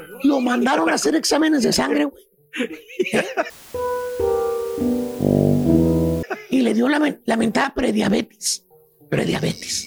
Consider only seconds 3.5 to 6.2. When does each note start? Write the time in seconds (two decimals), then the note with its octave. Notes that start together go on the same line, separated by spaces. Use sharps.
3.74 B4
4.20 G4 A#4
4.78 B3 D4
5.19 G1
5.65 E2 D#4 E4